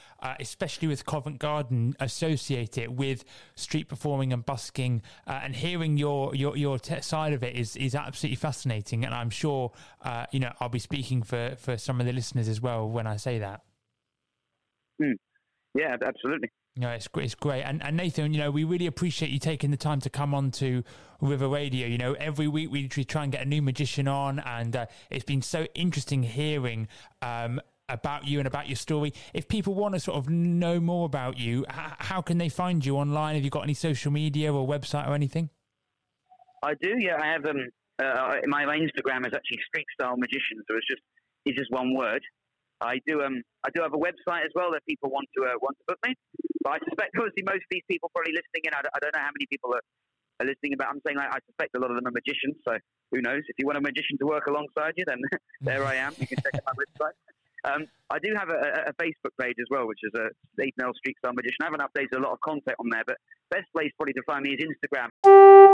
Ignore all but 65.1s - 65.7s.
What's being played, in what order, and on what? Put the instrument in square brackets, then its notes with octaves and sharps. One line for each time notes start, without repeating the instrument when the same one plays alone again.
[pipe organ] G4